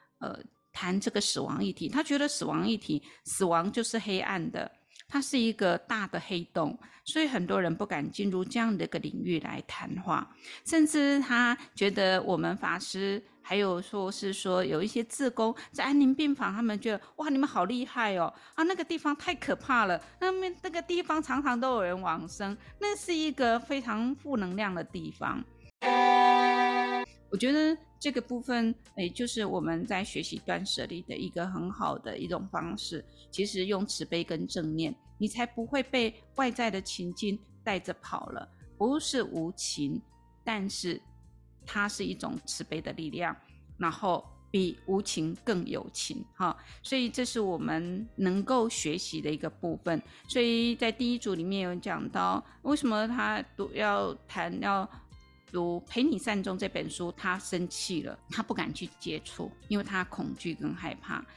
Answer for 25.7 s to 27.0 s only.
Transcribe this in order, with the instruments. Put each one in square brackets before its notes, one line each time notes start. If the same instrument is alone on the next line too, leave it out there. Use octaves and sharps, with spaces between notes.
[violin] B3 G4